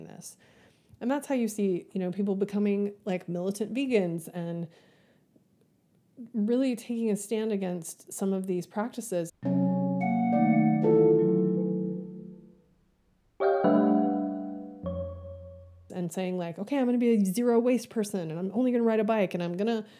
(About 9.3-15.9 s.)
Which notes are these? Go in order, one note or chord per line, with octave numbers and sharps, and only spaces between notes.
C3 F#3 C#4
A#3 F#5
D#3 A3 D#4 D5
E3 E4 F4 A4
F#3
G4 C#5 D#5 F5 G5
G3 A3 D4 B4 E5 F#5
F2 C#5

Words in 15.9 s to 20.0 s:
and saying like okay i'm going to be a zero waste person and i'm only going to ride a bike and i'm going to